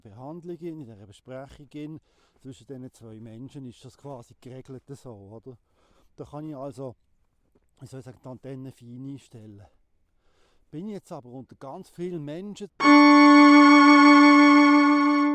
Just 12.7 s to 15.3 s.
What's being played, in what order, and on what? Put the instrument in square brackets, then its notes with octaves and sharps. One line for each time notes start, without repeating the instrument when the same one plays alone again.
[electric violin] D4 C#6